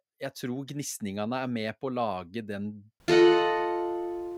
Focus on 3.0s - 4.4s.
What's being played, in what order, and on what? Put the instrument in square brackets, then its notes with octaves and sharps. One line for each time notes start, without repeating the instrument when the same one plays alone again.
[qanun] F4 A4 D#5 F#5